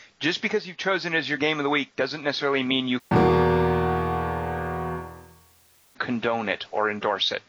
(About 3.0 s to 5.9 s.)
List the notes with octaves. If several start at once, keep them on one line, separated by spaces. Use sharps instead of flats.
E2 B2 A#3